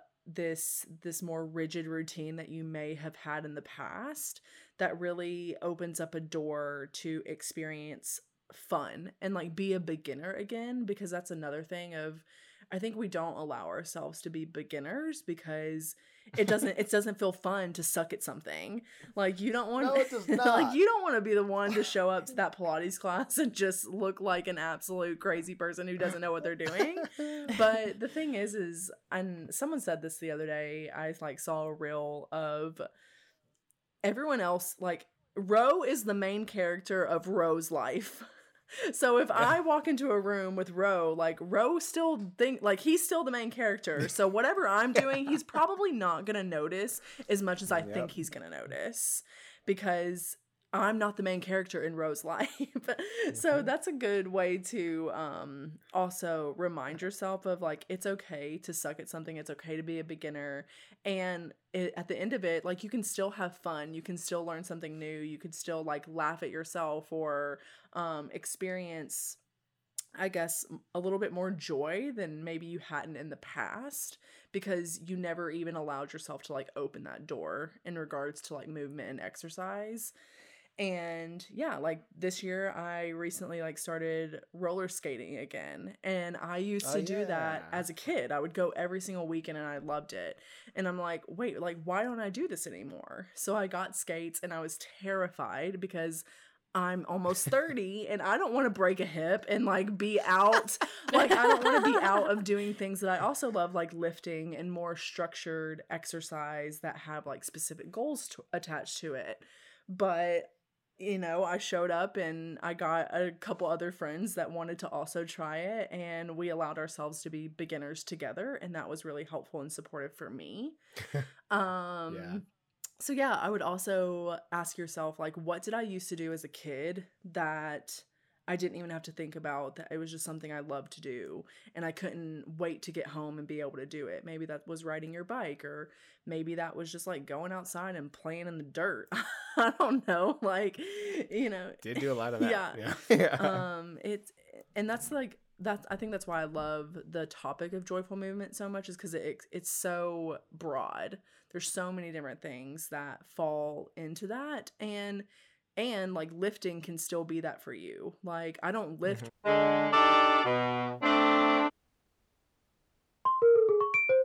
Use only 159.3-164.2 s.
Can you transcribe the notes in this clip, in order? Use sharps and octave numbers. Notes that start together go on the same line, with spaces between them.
D3 G#3
D4 D#4 G4 A4 D5
B2
A3 C4 D4
C6
A#4
A4
G#4
C#6
D7
C5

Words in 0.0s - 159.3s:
this this more rigid routine that you may have had in the past that really opens up a door to experience fun and like be a beginner again because that's another thing of I think we don't allow ourselves to be beginners because it doesn't it doesn't feel fun to suck at something. Like you don't want No, it does like you don't want to be the one to show up to that Pilates class and just look like an absolute crazy person who doesn't know what they're doing. but the thing is is and someone said this the other day, I like saw a reel of everyone else like Ro is the main character of Ro's life. So if I walk into a room with Ro, like Ro still think like he's still the main character. So whatever I'm doing, he's probably not gonna notice as much as I Yep. think he's gonna notice because I'm not the main character in Ro's life. so that's a good way to um also remind yourself of like it's okay to suck at something, it's okay to be a beginner and it, at the end of it like you can still have fun, you can still learn something new, you could still like laugh at yourself or um experience I guess a little bit more joy than maybe you hadn't in the past because you never even allowed yourself to like open that door in regards to like movement and exercise. And yeah, like this year I recently like started roller skating again. And I used Oh, to do that as a kid. I would go every single weekend and I loved it. And I'm like, wait, like why don't I do this anymore? So I got skates and I was terrified because I'm almost 30 and I don't want to break a hip and like be out. like, I don't want to be out of doing things that I also love, like lifting and more structured exercise that have like specific goals to- attached to it. But, you know, I showed up and I got a couple other friends that wanted to also try it. And we allowed ourselves to be beginners together. And that was really helpful and supportive for me. Um, Yeah. so yeah, I would also ask yourself like what did I used to do as a kid that I didn't even have to think about that it was just something I loved to do and I couldn't wait to get home and be able to do it. Maybe that was riding your bike or maybe that was just like going outside and playing in the dirt. I don't know, like you know, Did do a lot of that. Yeah. Yeah. yeah. um it's and that's like that's i think that's why i love the topic of joyful movement so much is because it, it's so broad there's so many different things that fall into that and and like lifting can still be that for you like i don't lift Mhm.